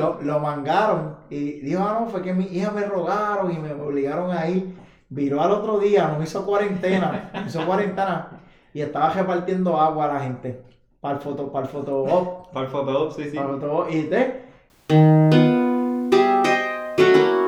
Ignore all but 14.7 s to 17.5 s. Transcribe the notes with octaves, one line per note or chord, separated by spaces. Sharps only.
D#3
B3 F4
G3 G4 G#4 E5
C5 D#5 G5 G#5
F#3 A3 C#4 F#4
A#3 C#4 E4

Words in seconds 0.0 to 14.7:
lo, lo mangaron y dijo, ah, no, fue que mis hijas me rogaron y me obligaron a ir. Viró al otro día, nos hizo cuarentena, nos hizo cuarentena y estaba repartiendo agua a la gente para el foto, para el foto Para el foto, sí, sí. Para otro- Y entonces,